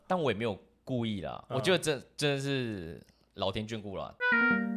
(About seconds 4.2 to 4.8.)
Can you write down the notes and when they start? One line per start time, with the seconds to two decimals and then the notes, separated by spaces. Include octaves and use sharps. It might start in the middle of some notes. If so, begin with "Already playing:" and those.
4.21 B4
4.32 A#3 A#4
4.41 B3
4.51 G3 A#3